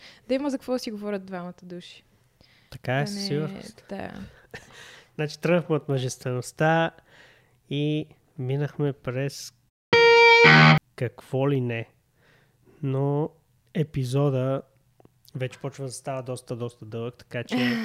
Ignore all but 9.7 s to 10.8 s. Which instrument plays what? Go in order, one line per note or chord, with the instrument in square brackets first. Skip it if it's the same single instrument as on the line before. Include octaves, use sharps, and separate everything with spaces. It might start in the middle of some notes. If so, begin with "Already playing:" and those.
[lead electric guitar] A#4
D#2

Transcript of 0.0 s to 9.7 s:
да има за какво да си говорят двамата души. Така е, да със сигурност. Да. Значи тръгнахме от мъжествеността и минахме през